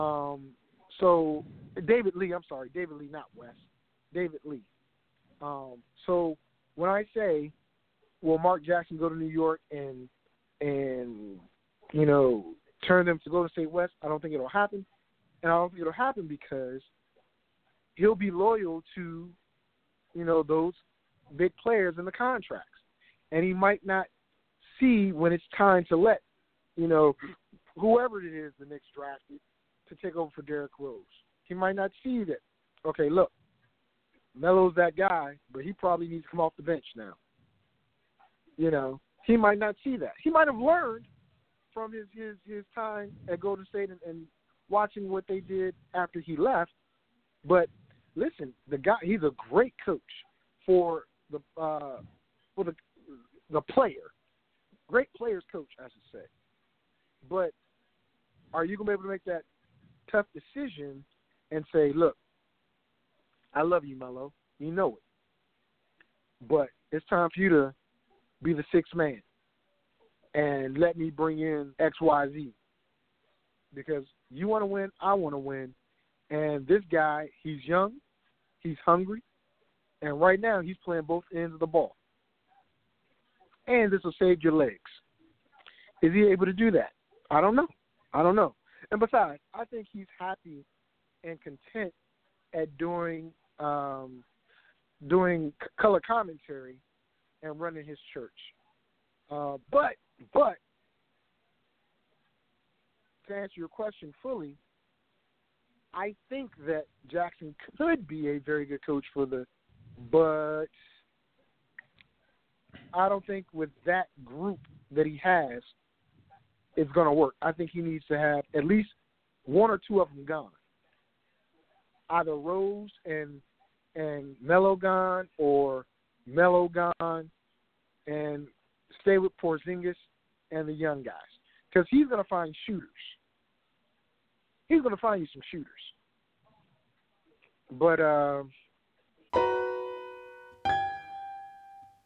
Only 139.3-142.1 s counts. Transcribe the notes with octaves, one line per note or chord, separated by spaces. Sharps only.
F#4 B4 A#5 B5
G5 G#6